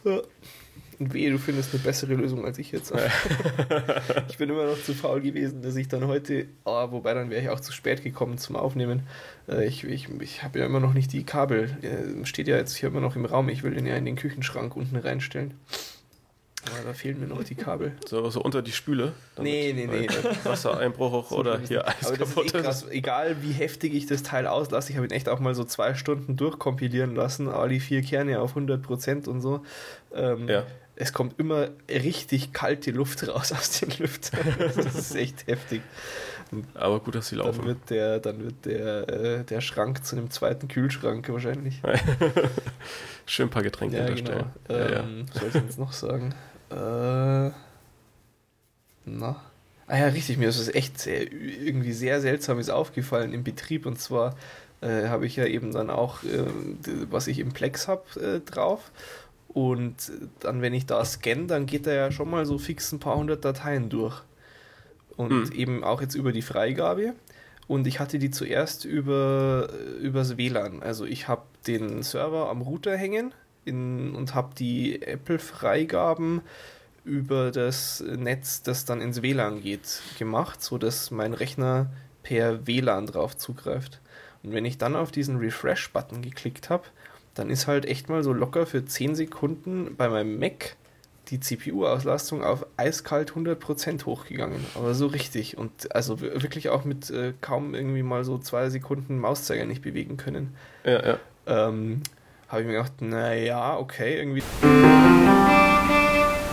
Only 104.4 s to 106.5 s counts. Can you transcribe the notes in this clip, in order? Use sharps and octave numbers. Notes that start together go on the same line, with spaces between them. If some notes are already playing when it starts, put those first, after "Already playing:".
D3 C4
D#3
F3
G3
D4
D4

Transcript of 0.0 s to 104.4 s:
Ja. Und wehe, du findest eine bessere Lösung als ich jetzt. ich bin immer noch zu faul gewesen, dass ich dann heute, oh, wobei dann wäre ich auch zu spät gekommen zum Aufnehmen. Äh, ich ich, ich habe ja immer noch nicht die Kabel. Äh, steht ja jetzt hier immer noch im Raum. Ich will den ja in den Küchenschrank unten reinstellen. Aber da fehlen mir noch die Kabel. So, so unter die Spüle? Nee, nee, nee. Wassereinbruch oder hier Eis Aber das ist eh krass. Egal wie heftig ich das Teil auslasse, ich habe ihn echt auch mal so zwei Stunden durchkompilieren lassen, alle vier Kerne auf 100% und so. Ähm, ja es kommt immer richtig kalte Luft raus aus den Lüftern. das ist echt heftig. Aber gut, dass sie laufen. Dann wird der, dann wird der, äh, der Schrank zu einem zweiten Kühlschrank wahrscheinlich. Schön ein paar Getränke ja, Genau. Ja, ja. Ähm, was soll ich jetzt noch sagen? Äh, na. Ah ja, richtig, mir ist es echt sehr, irgendwie sehr seltsames aufgefallen im Betrieb und zwar äh, habe ich ja eben dann auch, äh, was ich im Plex habe, äh, drauf und dann, wenn ich da scanne, dann geht er ja schon mal so fix ein paar hundert Dateien durch. Und mhm. eben auch jetzt über die Freigabe. Und ich hatte die zuerst über übers WLAN. Also ich habe den Server am Router hängen in, und habe die Apple-Freigaben über das Netz, das dann ins WLAN geht, gemacht, sodass mein Rechner per WLAN drauf zugreift. Und wenn ich dann auf diesen Refresh-Button geklickt habe, dann ist halt echt mal so locker für 10 Sekunden bei meinem Mac die CPU-Auslastung auf eiskalt 100% hochgegangen. Aber so richtig. Und also wirklich auch mit äh, kaum irgendwie mal so zwei Sekunden Mauszeiger nicht bewegen können. Ja, ja. Ähm, habe ich mir gedacht, naja, okay, irgendwie